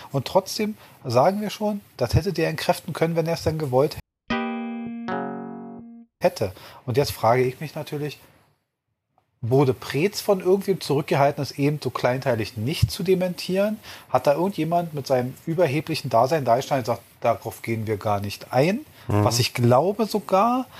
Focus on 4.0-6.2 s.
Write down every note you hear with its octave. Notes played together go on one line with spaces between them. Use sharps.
A#3 G4 B4 D#5
C#3 F#3